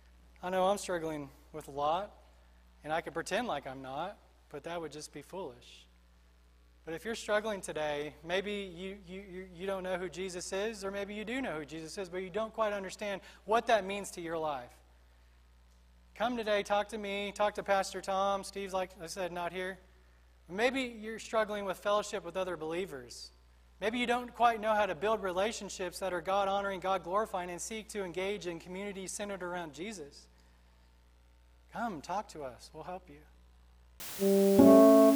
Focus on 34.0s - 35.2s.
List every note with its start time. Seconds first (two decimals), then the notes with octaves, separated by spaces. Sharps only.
34.21 G3
34.59 A3 C#4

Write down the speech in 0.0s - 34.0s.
I know I'm struggling with a lot, and I could pretend like I'm not but that would just be foolish. But if you're struggling today, maybe you, you, you don't know who Jesus is, or maybe you do know who Jesus is, but you don't quite understand what that means to your life. Come today, talk to me, talk to Pastor Tom. Steve's, like I said, not here. Maybe you're struggling with fellowship with other believers. Maybe you don't quite know how to build relationships that are God honoring, God glorifying, and seek to engage in communities centered around Jesus. Come, talk to us. We'll help you